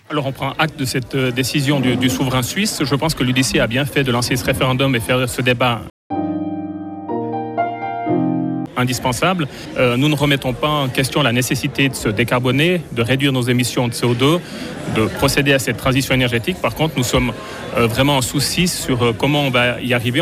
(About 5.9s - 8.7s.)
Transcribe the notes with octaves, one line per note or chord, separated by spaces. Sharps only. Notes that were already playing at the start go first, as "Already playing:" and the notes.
G2 F3 D#4 G5
A#2 A#3 D#4 A#5
G5
F5
G5
C3 F3 D#4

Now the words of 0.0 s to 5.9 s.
Alors, on prend acte de cette euh, décision du, souverain suisse. Je pense que l'UDC a bien fait de lancer ce référendum et faire ce débat